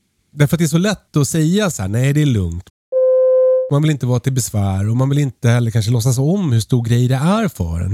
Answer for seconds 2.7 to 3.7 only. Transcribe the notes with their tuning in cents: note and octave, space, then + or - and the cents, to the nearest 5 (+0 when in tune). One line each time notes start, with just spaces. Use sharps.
C5 -25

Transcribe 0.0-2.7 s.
Därför att det är så lätt att säga så här, nej det är lugnt.